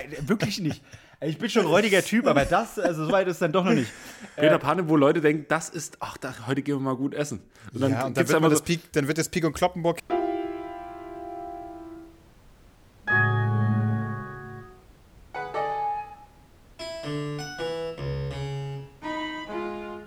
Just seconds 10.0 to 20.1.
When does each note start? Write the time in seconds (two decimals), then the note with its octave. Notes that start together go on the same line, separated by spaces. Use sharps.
10.10 E4 F4 G4
13.07 A2 C#3 G#3 F#4 D#5 G#5
15.34 G#4 B4 F#5
15.54 A4 D5 D#5 G#5
16.79 E4
17.03 D3
17.39 F#5
17.59 E3
17.98 C#2
18.31 C#3
19.02 D#4 B5
19.47 G#3 F4